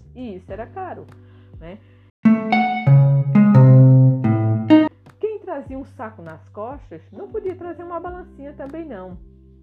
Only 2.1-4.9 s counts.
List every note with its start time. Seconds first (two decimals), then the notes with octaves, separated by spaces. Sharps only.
2.25 A3
2.52 F#5
2.87 C#3
3.35 G#3
3.55 C3
4.24 A2
4.70 D#4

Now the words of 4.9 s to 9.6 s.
Quem trazia um saco nas costas não podia trazer uma balancinha também não